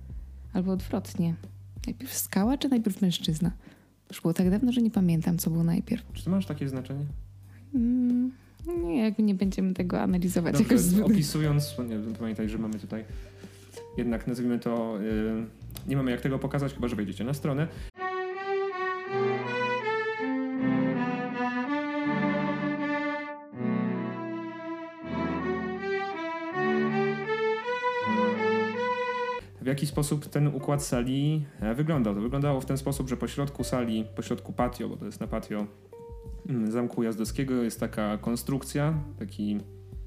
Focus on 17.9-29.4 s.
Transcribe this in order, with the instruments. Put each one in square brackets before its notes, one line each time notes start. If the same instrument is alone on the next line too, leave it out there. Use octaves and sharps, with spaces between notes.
[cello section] F#4
G4
F#4
B2 A3 G4
B4
A4
C4
D2 C3 E3 G3 C4
B3
B3
D4
D2 D3 G3
D4
B2 F#3 A3
E4
E2 C3 F#3 A3 E4
F#4
G4
E4
D2 D3 A3 F#4
G4
A4
B4
A2 G3
A4
B4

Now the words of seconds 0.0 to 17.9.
Albo odwrotnie. Najpierw skała, czy najpierw mężczyzna? Już było tak dawno, że nie pamiętam, co było najpierw. Czy ty masz takie znaczenie? Mm, nie, jakby nie będziemy tego analizować Dobrze, jakoś zbyt... opisując, nie, pamiętaj, że mamy tutaj jednak nazwijmy to, y, nie mamy jak tego pokazać, chyba że wejdziecie na stronę,